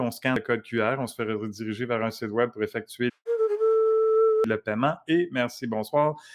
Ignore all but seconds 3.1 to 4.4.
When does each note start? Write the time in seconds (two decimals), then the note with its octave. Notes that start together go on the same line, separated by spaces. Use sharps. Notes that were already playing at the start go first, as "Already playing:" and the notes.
3.26 A#4
3.37 A4
3.48 G#4
3.58 A4